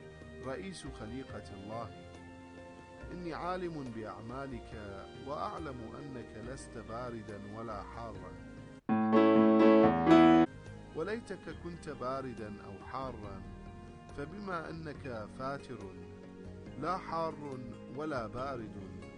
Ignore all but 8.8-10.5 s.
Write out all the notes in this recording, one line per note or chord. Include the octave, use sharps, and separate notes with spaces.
A2
A3 C#4 E4
A2
A3 C#4 E4
E2
E3 B3 E4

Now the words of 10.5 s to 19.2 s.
وليتك كنت باردا أو حارا. فبما أنك فاتر لا حار ولا بارد